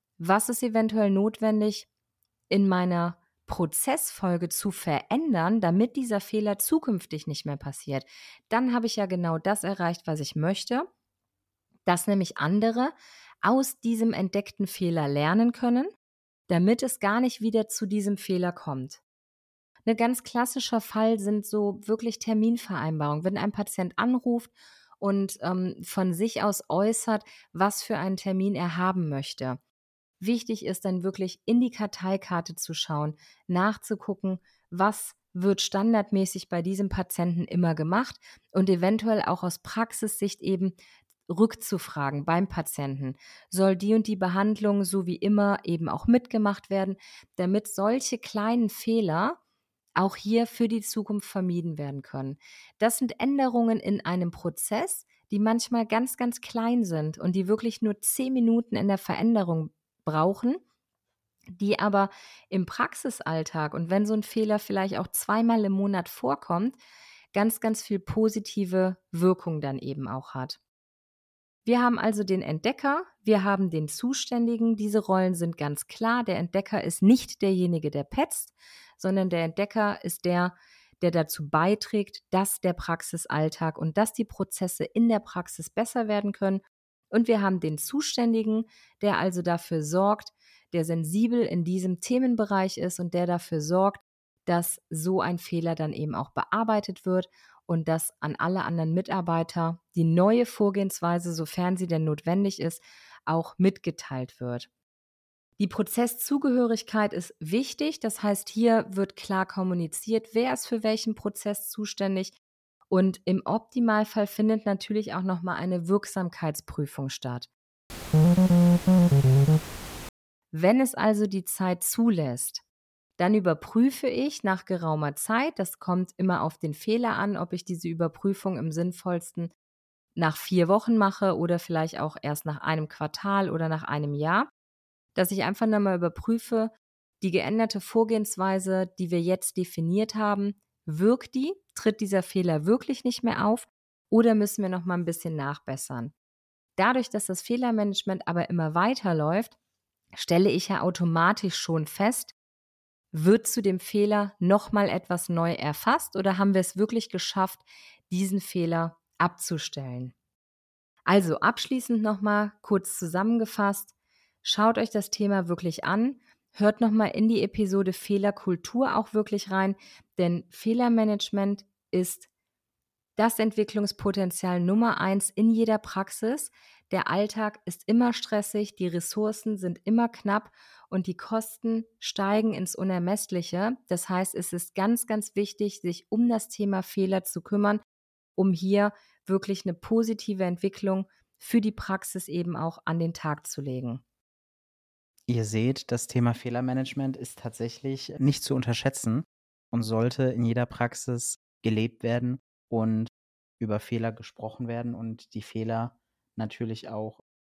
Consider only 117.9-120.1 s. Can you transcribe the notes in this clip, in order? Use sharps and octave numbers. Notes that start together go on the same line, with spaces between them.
D#3
F3
F#3
F3
F#3
F3
C#3
C3
C#3
D#3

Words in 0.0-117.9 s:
was ist eventuell notwendig in meiner Prozessfolge zu verändern, damit dieser Fehler zukünftig nicht mehr passiert, dann habe ich ja genau das erreicht, was ich möchte, dass nämlich andere aus diesem entdeckten Fehler lernen können, damit es gar nicht wieder zu diesem Fehler kommt. Ein ganz klassischer Fall sind so wirklich Terminvereinbarungen. Wenn ein Patient anruft und ähm, von sich aus äußert, was für einen Termin er haben möchte. Wichtig ist dann wirklich in die Karteikarte zu schauen, nachzugucken, was wird standardmäßig bei diesem Patienten immer gemacht und eventuell auch aus Praxissicht eben rückzufragen beim Patienten. Soll die und die Behandlung so wie immer eben auch mitgemacht werden, damit solche kleinen Fehler auch hier für die Zukunft vermieden werden können. Das sind Änderungen in einem Prozess, die manchmal ganz, ganz klein sind und die wirklich nur zehn Minuten in der Veränderung brauchen, die aber im Praxisalltag und wenn so ein Fehler vielleicht auch zweimal im Monat vorkommt, ganz, ganz viel positive Wirkung dann eben auch hat. Wir haben also den Entdecker, wir haben den Zuständigen. Diese Rollen sind ganz klar. Der Entdecker ist nicht derjenige, der petzt, sondern der Entdecker ist der, der dazu beiträgt, dass der Praxisalltag und dass die Prozesse in der Praxis besser werden können und wir haben den Zuständigen, der also dafür sorgt, der sensibel in diesem Themenbereich ist und der dafür sorgt, dass so ein Fehler dann eben auch bearbeitet wird und dass an alle anderen Mitarbeiter die neue Vorgehensweise, sofern sie denn notwendig ist, auch mitgeteilt wird. Die Prozesszugehörigkeit ist wichtig, das heißt, hier wird klar kommuniziert, wer ist für welchen Prozess zuständig und im Optimalfall findet natürlich auch nochmal eine Wirksamkeitsprüfung statt.